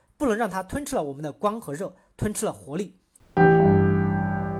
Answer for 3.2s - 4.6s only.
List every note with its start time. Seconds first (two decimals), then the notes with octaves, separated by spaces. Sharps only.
3.37 A1 G4
3.60 G2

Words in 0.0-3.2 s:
不能让它吞吃了我们的光和热，吞吃了活力。